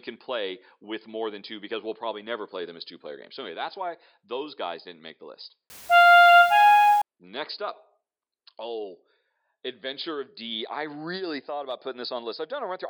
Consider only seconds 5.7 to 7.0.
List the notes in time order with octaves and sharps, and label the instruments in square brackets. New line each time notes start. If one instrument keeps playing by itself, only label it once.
[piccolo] F5
G#5